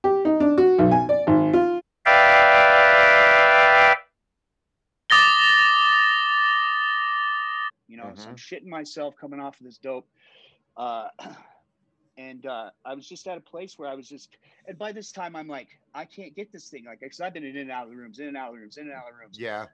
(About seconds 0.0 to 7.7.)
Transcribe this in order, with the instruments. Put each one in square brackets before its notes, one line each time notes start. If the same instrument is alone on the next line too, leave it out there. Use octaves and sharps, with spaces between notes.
[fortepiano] G4
D#4
D4
F#4
B1
G#5
D5
G#1
F4
[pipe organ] B4 D5 E5 F5 G5
[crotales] D6 D#6 A6 A#6 G7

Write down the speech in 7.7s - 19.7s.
you know. So I'm shitting myself coming off of this dope. Uh, and uh, I was just at a place where I was just, and by this time I'm like, I can't get this thing, like, because I've been in and out of the rooms, in and out of the rooms, in and out of the rooms. yeah.